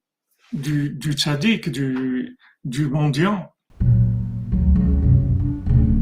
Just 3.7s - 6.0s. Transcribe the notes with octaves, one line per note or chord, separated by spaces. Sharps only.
A#2 F#3
D2 F#3
C#2
F#2 C3
D4
D1 C#3